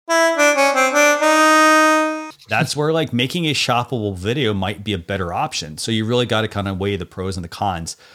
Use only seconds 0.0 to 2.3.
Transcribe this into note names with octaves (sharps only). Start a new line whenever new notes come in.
E4
D4
C#4
C4
D4
D#4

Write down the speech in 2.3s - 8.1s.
that's where like making a shoppable video might be a better option. So you really got to kind of weigh the pros and the cons.